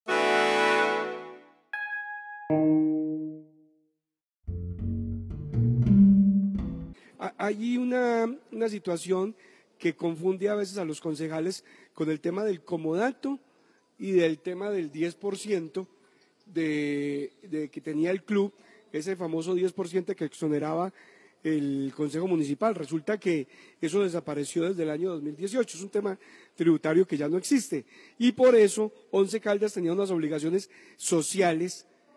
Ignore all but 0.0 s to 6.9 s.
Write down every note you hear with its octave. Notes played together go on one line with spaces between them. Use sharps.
E3 A3 B3 D4 F#4
G#5
D#3
F2
F#1
D3
B1 A#2
G3 G#3
E3 C4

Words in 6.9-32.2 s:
Ha- Hay una, una situación que confunde a veces a los concejales con el tema del comodato y del tema del 10% de, de que tenía el club, ese famoso 10% que exoneraba el Consejo Municipal. Resulta que eso desapareció desde el año 2018. Es un tema tributario que ya no existe. Y por eso Once Caldas tenía unas obligaciones sociales